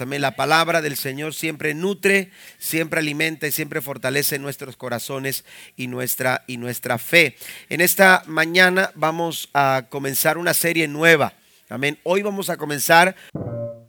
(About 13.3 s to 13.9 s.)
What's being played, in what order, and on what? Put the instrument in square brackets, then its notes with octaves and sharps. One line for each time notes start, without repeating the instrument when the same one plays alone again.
[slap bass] D3
A2
A#2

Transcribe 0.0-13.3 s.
Amén. La palabra del Señor siempre nutre, siempre alimenta y siempre fortalece nuestros corazones y nuestra, y nuestra fe. En esta mañana vamos a comenzar una serie nueva. Amén. Hoy vamos a comenzar